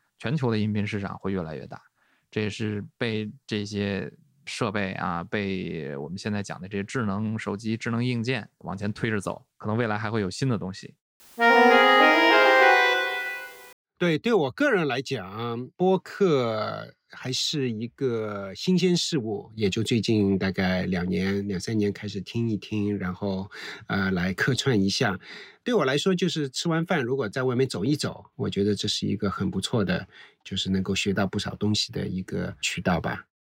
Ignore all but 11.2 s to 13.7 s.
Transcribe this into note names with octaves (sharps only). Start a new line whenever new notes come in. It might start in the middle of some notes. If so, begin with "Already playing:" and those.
A#3 A#4
C4
B3
C4 G#4
D#4 A#4
E4
G#4 C5
G4
F#4 B4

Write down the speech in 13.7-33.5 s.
对，对我个人来讲，播客还是一个新鲜事物，也就最近大概两年、两三年开始听一听，然后呃来客串一下。对我来说，就是吃完饭如果在外面走一走，我觉得这是一个很不错的，就是能够学到不少东西的一个渠道吧。